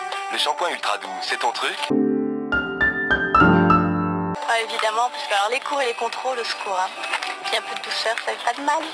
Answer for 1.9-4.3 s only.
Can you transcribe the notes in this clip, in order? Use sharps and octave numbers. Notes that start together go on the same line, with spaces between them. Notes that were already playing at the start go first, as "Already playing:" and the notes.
Already playing: D3 A3 C4 G4
F6
A6
G6
E6
G2 F3 A3 F6
E6